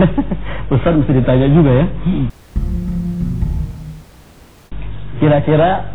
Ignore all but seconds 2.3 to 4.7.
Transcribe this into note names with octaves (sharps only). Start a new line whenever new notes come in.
F3
F3
B2
D#3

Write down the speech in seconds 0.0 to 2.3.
Ustadz mesti ditanya juga ya.